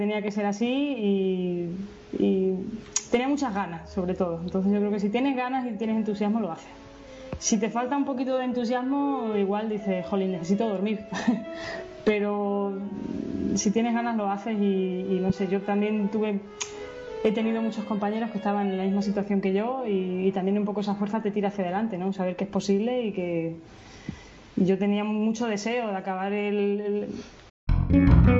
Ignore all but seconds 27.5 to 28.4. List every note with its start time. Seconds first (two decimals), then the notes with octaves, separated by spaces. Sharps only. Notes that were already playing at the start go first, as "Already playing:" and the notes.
27.69 F1
27.90 F2 C#4
28.07 B1 E2
28.24 F#2 B3